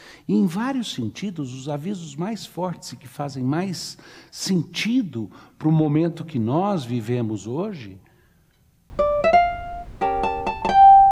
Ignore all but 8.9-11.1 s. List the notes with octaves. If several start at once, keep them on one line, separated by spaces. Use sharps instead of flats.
D5
E5
F5
C#4 G4 A#4 A5
A5
A5
A5
G5